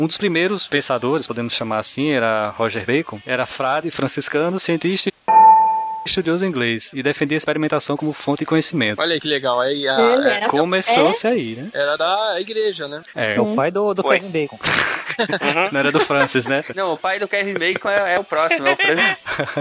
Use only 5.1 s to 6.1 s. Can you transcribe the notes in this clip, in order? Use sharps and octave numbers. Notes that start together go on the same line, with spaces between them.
A5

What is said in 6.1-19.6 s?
estudioso inglês, e defendia a experimentação como fonte de conhecimento. Olha que legal. Aí, a- Começou-se aí, né? era da igreja, né? É, É o pai do, do Foi. Bacon. não era do Francis, né? Não, o pai do Kevin Bacon é, é o próximo, é o Francis.